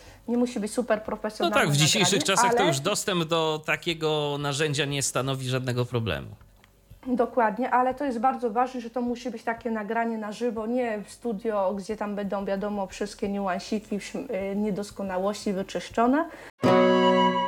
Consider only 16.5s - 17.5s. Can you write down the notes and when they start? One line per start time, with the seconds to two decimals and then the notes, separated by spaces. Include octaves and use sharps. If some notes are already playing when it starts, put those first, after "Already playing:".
16.64 B2 F#3 F#4 C#5 B5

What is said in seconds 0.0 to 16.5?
nie musi być super profesjonalny. No tak, w dzisiejszych nagranie, czasach ale... to już dostęp do takiego narzędzia nie stanowi żadnego problemu. Dokładnie, ale to jest bardzo ważne, że to musi być takie nagranie na żywo, nie w studio, gdzie tam będą wiadomo wszystkie niuansiki, y, niedoskonałości wyczyszczone.